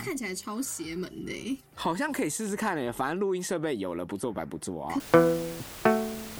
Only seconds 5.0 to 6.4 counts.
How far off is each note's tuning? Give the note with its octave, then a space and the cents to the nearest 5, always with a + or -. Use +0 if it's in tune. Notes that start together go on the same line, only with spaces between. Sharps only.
E3 +20 B3 +0
A3 +0 F#4 +0